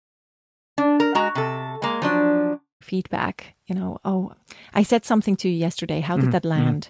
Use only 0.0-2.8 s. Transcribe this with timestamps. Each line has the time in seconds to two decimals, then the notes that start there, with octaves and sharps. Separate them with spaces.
0.78 D4
1.00 A#4
1.15 G#3 F#4 A#5
1.35 C3 A4
1.82 G#3 A#3
2.02 F3 F#3 D4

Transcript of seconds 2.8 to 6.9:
feedback. You know, oh, I said something to you yesterday. How did mm-hmm, that mm-hmm, land?